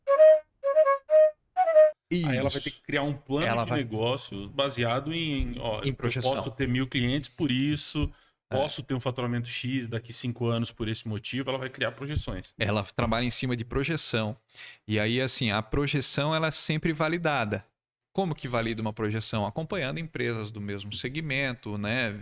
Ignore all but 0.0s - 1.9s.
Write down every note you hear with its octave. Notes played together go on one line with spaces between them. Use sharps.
C#5
D#5
C#5
D#5
C#5
D#5
F#5
E5
D#5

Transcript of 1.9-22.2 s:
Aí ela vai ter que criar um plano Ela de vai- negócio baseado em, ó, Em eu projeção. posso ter mil clientes por isso, É. posso ter um faturamento X daqui cinco anos por esse motivo, ela vai criar projeções. ela trabalha em cima de projeção. E aí, assim, a projeção ela é sempre validada. Como que valida uma projeção? Acompanhando empresas do mesmo segmento, né?